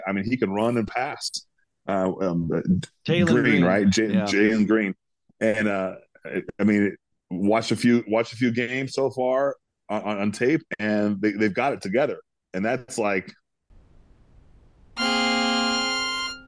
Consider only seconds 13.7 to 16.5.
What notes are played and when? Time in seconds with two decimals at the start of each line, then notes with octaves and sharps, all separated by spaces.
14.98 A#3 C4 G#4 C6 F6